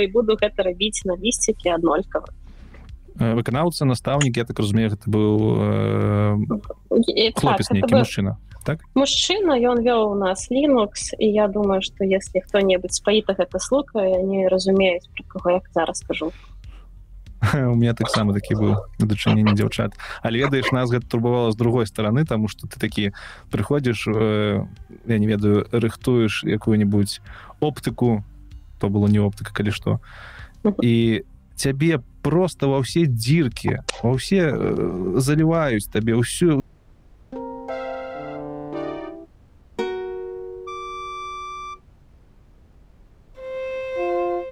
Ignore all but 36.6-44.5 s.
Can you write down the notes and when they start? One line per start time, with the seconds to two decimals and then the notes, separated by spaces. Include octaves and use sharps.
37.32 C4 A#4
37.68 C5 E5 F5 G5
38.16 D3
38.73 D#4 E4 F#4 G4 D5
39.79 F#4 A#4
40.67 D6
43.41 C5
43.98 F4